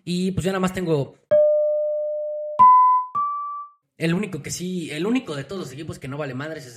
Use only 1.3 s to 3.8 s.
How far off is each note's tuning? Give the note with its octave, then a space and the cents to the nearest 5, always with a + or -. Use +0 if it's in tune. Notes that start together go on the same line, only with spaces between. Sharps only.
D5 +40
B5 +30
D6 -20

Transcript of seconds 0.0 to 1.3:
Y pues ya nada más tengo